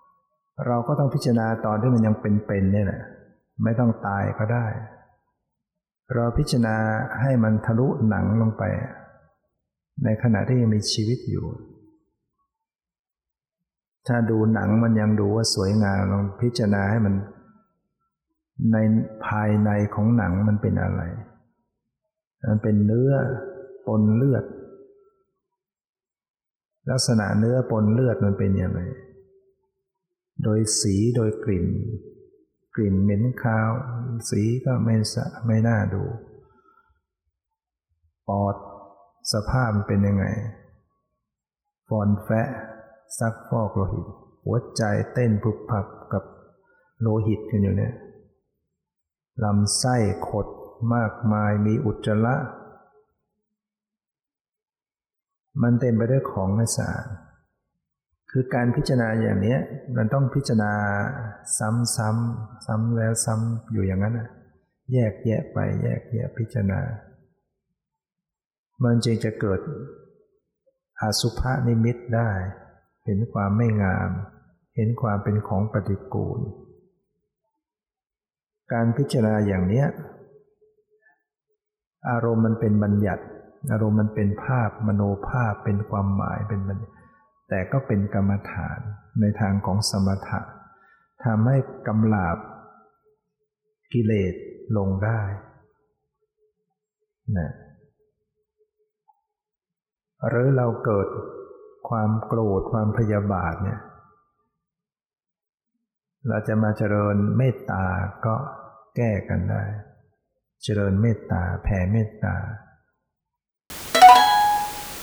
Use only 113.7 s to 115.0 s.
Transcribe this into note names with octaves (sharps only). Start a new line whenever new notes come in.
E5
F#5
B5
G#5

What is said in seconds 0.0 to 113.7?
เราก็ต้องพิจารณาตอนที่มันยังเป็นๆเนี่ยแหละไม่ต้องตายก็ได้เราพิจารณาให้มันทะลุหนังลงไปในขณะที่ยังมีชีวิตอยู่ถ้าดูหนังมันยังดูว่าสวยงามลองพิจารณาให้มันในภายในของหนังมันเป็นอะไรมันเป็นเนื้อปนเลือดลักษณะเนื้อปนเลือดมันเป็นยังไงโดยสีโดยกลิ่นกลิ่นเหม็นคาวสีก็ไม่สะไม่น่าดูปอดสภาพเป็นยังไงฟอนแฟะซักฟอกโลหิตหัวใจเต้นผุบผับกับโลหิตกันอยู่เนี่ยลำไส้ขดมากมายมีอุจจาระมันเต็มไปด้วยของไม่สะอาดคือการพิจารณาอย่างนี้มันต้องพิจารณาซ้ำซ้ำซ้ำแล้วซ้ำอยู่อย่างนั้นนะแยกแยะไปแยกแยะพิจารณามันจึงจะเกิดอาสุภานิมิตได้เห็นความไม่งามเห็นความเป็นของปฏิกูลการพิจารณาอย่างเนี้ยอารมณ์มันเป็นบัญญัติอารมณ์มันเป็นภาพมโนภาพเป็นความหมายเป็นบัญแต่ก็เป็นกรรมฐานในทางของสมถะทำให้กำลาบกิเลสลงได้นะหรือเราเกิดความโกรธความพยาบาทเนี่ยเราจะมาเจริญเมตตาก็แก้กันได้เจริญเมตตาแผ่เมตตา